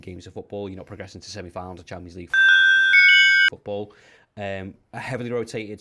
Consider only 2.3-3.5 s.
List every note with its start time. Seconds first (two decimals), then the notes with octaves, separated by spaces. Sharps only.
2.34 G6
2.49 F#6
2.93 C#7
3.09 F#7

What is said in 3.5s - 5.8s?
football. Um, a heavily rotated